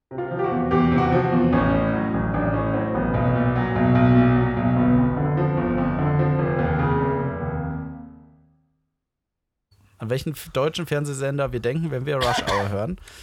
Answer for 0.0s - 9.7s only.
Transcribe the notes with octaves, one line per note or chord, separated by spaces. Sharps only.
C3
F4
F3
G4
F#4
E2
E2 G4
C3
F#4
F3
E2
A1 C#4
A2
F#3
A1
A1 D4
A2 C#4
F#3 C4
A1 B3
B1
A#2
F#3
B1
B1
A#2
F#3
B1
G1 B3
F2
D3
F3
G1
F2
D3
F3
F1
D#2
C#3
F1
F1
D#2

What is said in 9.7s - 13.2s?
An welchen deutschen Fernsehsender wir denken, wenn wir Rush Hour hören.